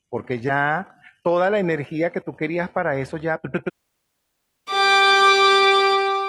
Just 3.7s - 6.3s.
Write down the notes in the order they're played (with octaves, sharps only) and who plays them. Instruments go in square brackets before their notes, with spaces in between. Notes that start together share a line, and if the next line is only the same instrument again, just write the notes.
[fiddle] G4 D6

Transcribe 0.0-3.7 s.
Porque ya toda la energía que tú querías para eso ya